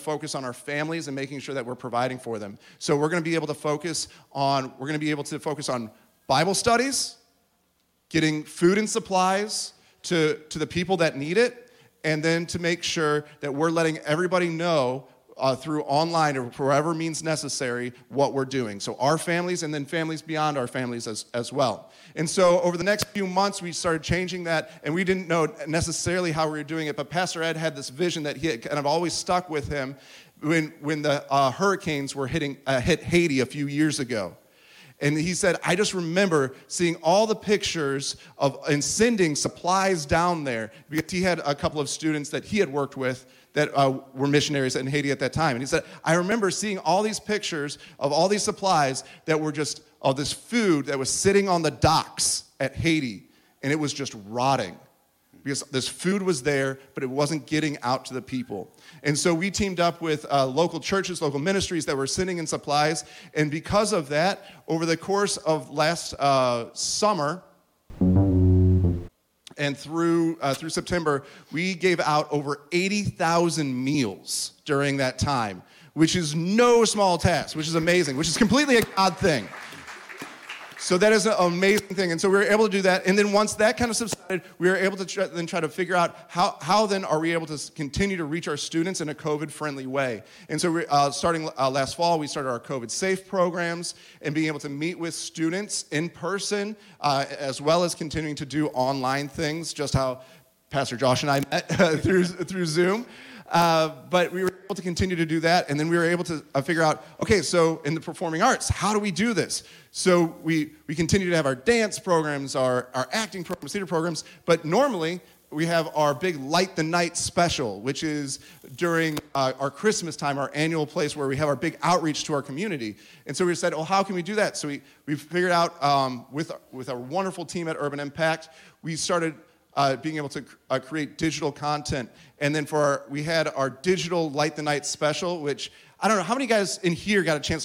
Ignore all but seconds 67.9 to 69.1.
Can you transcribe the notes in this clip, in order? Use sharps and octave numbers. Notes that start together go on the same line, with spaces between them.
F#2
G2
F#2
F2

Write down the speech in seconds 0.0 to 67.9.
focus on our families and making sure that we're providing for them. So we're going to be able to focus on we're going to be able to focus on Bible studies, getting food and supplies to, to the people that need it, and then to make sure that we're letting everybody know uh, through online or whatever means necessary what we're doing. So, our families and then families beyond our families as, as well. And so, over the next few months, we started changing that, and we didn't know necessarily how we were doing it, but Pastor Ed had this vision that he had kind of always stuck with him when, when the uh, hurricanes were hitting, uh, hit Haiti a few years ago. And he said, I just remember seeing all the pictures of and sending supplies down there because he had a couple of students that he had worked with that uh, were missionaries in Haiti at that time. And he said, I remember seeing all these pictures of all these supplies that were just, of this food that was sitting on the docks at Haiti, and it was just rotting because this food was there, but it wasn't getting out to the people. And so we teamed up with uh, local churches, local ministries that were sending in supplies. And because of that, over the course of last uh, summer,